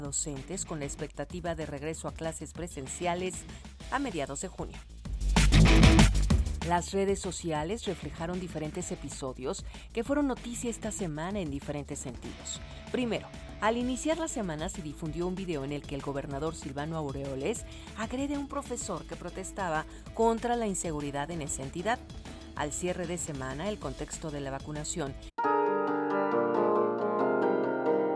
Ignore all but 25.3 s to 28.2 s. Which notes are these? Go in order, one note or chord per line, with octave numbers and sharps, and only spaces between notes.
A#4
D3 G#4
G3
D3
G3
A#2
F3 G#3
A#2
F3 G#3
C3 F5
D#3 G3 G5
C3
D#3 G3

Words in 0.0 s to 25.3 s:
docentes con la expectativa de regreso a clases presenciales a mediados de junio. Las redes sociales reflejaron diferentes episodios que fueron noticia esta semana en diferentes sentidos. Primero, al iniciar la semana se difundió un video en el que el gobernador Silvano Aureoles agrede a un profesor que protestaba contra la inseguridad en esa entidad. Al cierre de semana, el contexto de la vacunación,